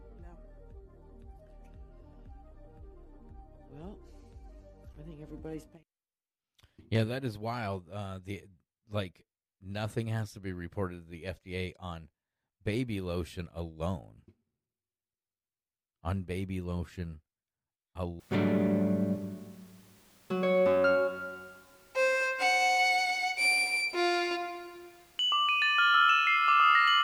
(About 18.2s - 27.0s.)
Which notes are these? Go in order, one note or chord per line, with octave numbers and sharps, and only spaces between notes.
G#2 F#3 G3 A3 D4
F#3
C#5
F#2
F6
C5
F#5
D7
F4
F#7
D6
D#7
A6
F6
E6
E7
C7
D6
D#6
A#6
F#7